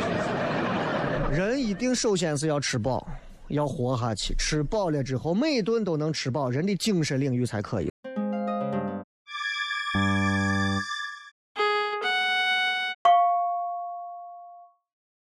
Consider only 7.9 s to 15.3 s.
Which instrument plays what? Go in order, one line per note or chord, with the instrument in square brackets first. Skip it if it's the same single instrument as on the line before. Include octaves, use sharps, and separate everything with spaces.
[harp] C4
G#3
F5
D#5
C#3
G2
B3
[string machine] D6 G#6 A6
[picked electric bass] G2
[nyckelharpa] G#4
F#5
[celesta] F5 C#6